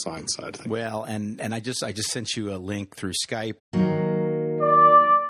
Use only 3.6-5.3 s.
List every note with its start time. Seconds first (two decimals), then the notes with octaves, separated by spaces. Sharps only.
3.73 D#3 F#3 A#3
4.60 D5